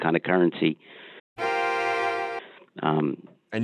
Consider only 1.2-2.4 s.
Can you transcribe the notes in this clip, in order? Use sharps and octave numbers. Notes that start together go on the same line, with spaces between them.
F4 G4 A#4 C5 F5 G5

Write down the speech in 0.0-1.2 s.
kind of currency.